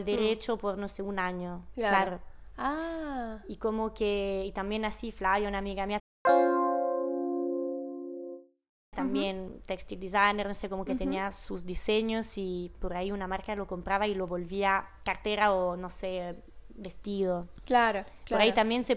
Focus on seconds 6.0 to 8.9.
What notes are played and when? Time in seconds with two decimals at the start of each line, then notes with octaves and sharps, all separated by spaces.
6.25 C#4 F4 C5